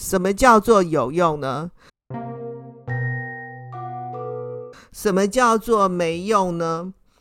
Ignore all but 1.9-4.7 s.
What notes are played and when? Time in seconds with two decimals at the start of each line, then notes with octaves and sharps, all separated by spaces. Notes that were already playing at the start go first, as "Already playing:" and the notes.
2.10 C3 A#3
2.88 B2 A#4 G5 A#6
3.73 F4 F#5 D6
4.13 A4 B4 D6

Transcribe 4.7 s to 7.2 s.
什么叫做没用呢？